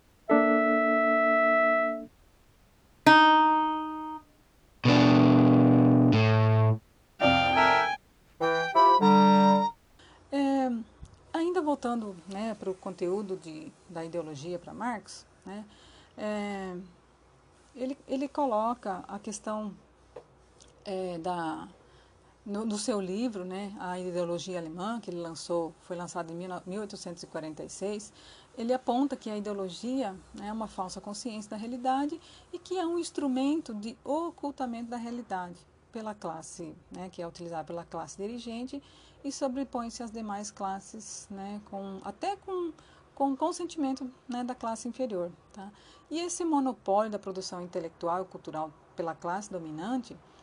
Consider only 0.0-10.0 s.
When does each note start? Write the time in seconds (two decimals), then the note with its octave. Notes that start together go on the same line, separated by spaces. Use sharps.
0.30 A#3 D4 A4 E5
3.06 D#4
4.85 B2 D4
6.13 A2
7.21 C2 F2 D5 F5 G5
7.56 A4 A#4 E5 G#5
8.41 E3 G5
8.75 F3 E4 G4 B5
9.01 D3 G3 A#5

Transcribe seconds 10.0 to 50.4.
É, ainda voltando né, para o conteúdo de, da ideologia para Marx, né, é, ele, ele coloca a questão é, da no, no, seu livro, né, a ideologia alemã que ele lançou, foi lançado em 1846, ele aponta que a ideologia né, é uma falsa consciência da realidade e que é um instrumento de ocultamento da realidade pela classe, né, que é utilizado pela classe dirigente e sobrepõe-se às demais classes, né, com, até com, com consentimento né, da classe inferior. Tá? E esse monopólio da produção intelectual e cultural pela classe dominante